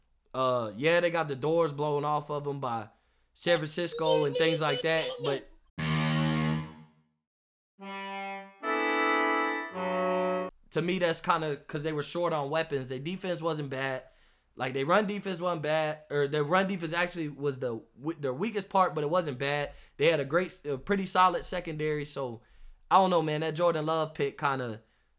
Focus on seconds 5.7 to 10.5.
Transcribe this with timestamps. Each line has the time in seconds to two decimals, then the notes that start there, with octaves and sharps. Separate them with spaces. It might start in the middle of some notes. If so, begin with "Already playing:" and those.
5.79 D#2
7.81 G3
8.62 B3 C4 D4 E4 G#4 A4
9.74 G2 F#3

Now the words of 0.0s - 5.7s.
Uh yeah, they got the doors blown off of them by San Francisco and things like that, but